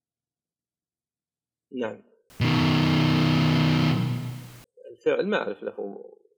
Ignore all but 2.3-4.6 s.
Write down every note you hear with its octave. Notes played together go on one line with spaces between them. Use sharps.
B2 D#3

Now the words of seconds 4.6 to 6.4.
الفعل ما أعرف له